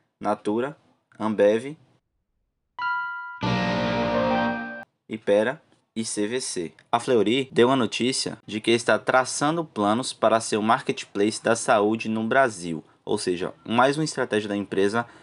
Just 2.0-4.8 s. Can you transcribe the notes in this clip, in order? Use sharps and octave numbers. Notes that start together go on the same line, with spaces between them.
B5 F6
B1 A#3 D4
C5 D5 C6
G5 G6